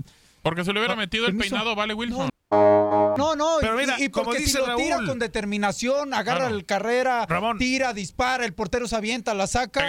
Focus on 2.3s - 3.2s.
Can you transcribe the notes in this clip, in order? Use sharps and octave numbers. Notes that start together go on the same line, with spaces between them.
G#2
G#2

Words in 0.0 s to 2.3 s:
Porque se le hubiera no, metido el peinado, ¿vale, No, Wilson?